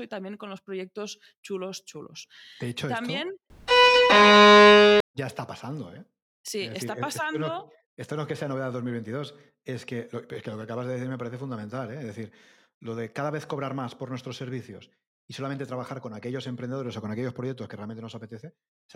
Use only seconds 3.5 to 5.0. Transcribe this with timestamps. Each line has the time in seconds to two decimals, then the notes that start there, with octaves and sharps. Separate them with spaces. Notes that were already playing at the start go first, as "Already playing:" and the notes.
3.68 B4
4.10 G#3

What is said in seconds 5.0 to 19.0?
ya está pasando, ¿eh? Sí, está pasando. Esto no, es que sea novedad 2022, es que, lo, que lo que acabas de decir me parece fundamental. ¿eh? Es decir, lo de cada vez cobrar más por nuestros servicios y solamente trabajar con aquellos emprendedores o con aquellos proyectos que realmente nos apetece, es